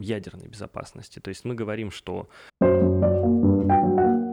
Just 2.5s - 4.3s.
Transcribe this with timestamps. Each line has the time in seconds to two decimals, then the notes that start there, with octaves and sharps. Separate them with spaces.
2.61 F#2 C5
2.82 F#2
3.02 F#3 D5
3.23 A#3
3.43 G2
3.63 G2
3.69 G5
3.83 F#3
3.98 F#5
4.04 A#3